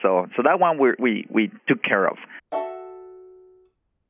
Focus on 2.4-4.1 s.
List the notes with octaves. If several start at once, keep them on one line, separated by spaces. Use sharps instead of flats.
F#4 A4 E5 F#5